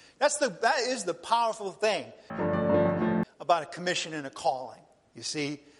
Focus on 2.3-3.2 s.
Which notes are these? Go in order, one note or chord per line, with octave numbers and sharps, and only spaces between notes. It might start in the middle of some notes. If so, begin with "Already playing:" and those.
Already playing: A1
G2 D3 F3
A1 D5
G2 D3 F3
A1
A2 F3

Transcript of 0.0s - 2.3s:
That's the, that is the powerful thing